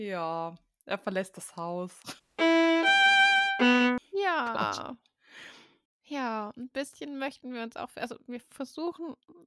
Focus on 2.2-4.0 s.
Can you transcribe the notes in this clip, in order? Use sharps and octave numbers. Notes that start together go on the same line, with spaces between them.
E4
G5
B3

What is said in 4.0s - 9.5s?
Ja. Ja, ein bisschen möchten wir uns auch, also wir versuchen